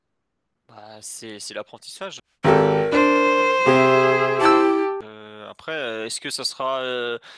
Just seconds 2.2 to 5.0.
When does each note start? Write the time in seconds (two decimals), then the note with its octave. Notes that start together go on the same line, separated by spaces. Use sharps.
2.44 G#1 G4 A4 A#4
2.92 D4 C5
3.66 C3 G4 G#4 E5
4.41 E4 G4 A5 E6